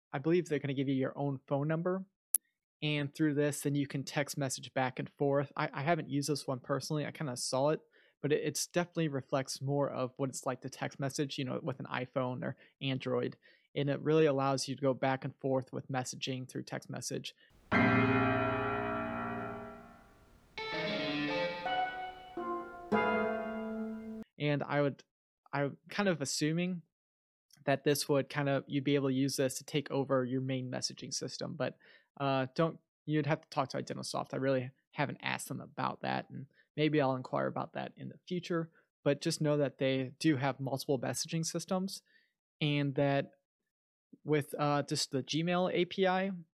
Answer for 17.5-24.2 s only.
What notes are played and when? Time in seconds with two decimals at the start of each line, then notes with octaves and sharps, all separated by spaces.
17.72 A#1 G2 C3 G6 B6 C7
20.59 A4
20.72 E3 D#4
20.86 G#3 C#4
20.99 D3
21.28 C5 A5
21.66 F#5
22.37 F4
22.92 A3 G#4 B4 F5